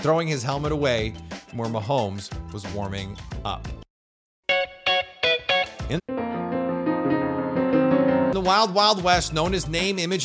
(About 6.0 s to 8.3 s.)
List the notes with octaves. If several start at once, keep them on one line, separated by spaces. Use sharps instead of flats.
C4
F2 A#3
F3
F3 C4
F3
F3 D#4
C#3
D#4
F2
F2
F#3 C4
D#3 C4
F#3 C#4
F#2 C4